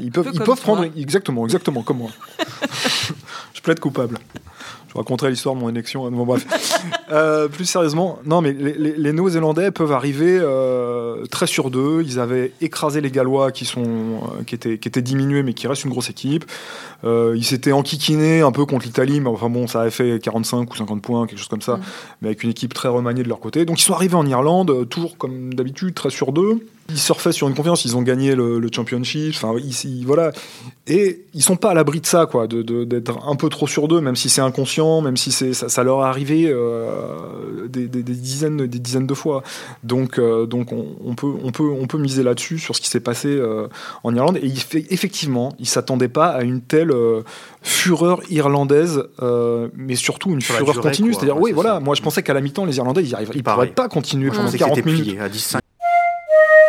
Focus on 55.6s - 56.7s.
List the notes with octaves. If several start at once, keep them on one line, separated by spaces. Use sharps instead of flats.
F5
D#5